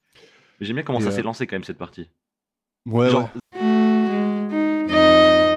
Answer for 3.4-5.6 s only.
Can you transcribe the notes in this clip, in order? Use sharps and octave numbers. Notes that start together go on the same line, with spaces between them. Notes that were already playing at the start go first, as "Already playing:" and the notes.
A3 F#4
G#3
D#4
F2 D#4 D#5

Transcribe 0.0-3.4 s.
J'aime bien comment Et, ça euh, s'est lancé quand même cette partie. Ouais, Genre ouais.